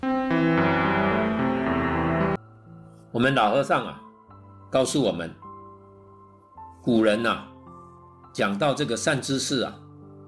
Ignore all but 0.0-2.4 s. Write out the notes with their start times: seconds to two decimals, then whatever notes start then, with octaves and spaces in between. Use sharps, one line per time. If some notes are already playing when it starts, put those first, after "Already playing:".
0.03 C4
0.30 E3
0.57 F#2
0.85 G3
1.12 A3
1.39 C3
1.66 E2
1.93 E3
2.20 G3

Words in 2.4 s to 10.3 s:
我们老和尚啊，告诉我们，古人呐、啊，讲到这个善知识啊，